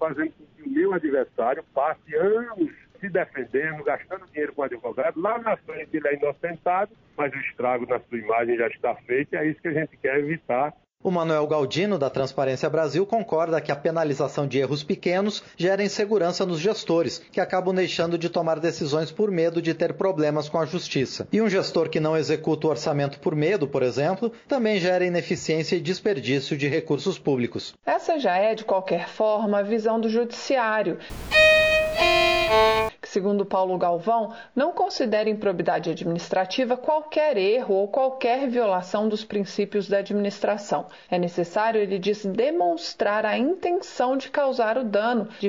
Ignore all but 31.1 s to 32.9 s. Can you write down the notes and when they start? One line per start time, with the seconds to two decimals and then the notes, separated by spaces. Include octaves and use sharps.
31.31 D#5
31.93 F4 E5
32.49 A3